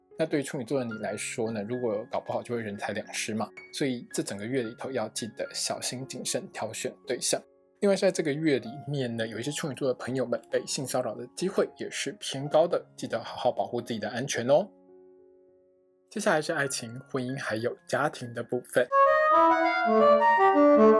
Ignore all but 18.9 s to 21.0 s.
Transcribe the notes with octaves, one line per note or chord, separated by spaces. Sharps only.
C#5
D#5
E4
F#5
F5
A3
D5
A#5
G4
D4
A3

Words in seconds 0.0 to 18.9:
那对于处女座的你来说呢，如果搞不好就会人财两失嘛。所以这整个月里头要记得小心谨慎挑选对象。另外，在这个月里面呢，有一些处女座的朋友们被性骚扰的机会也是偏高的，记得好好保护自己的安全哦。接下来是爱情、婚姻还有家庭的部分。